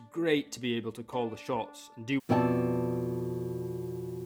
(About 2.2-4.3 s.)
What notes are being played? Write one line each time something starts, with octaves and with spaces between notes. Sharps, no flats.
F2 B2 D5 E5 G5 A5